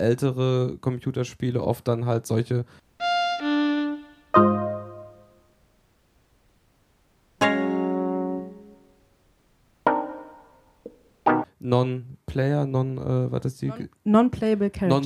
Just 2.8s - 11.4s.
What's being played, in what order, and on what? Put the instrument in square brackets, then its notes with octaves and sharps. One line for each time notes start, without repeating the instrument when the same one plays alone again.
[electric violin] F5
D4
[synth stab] G#2 F4 C5 D#5
[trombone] F#3 [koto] G#3 C#5 F5 [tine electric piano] C#4 A#6
[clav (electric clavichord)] C4 D4 D#4 A#4
B2 D#3 B3 D#4 G4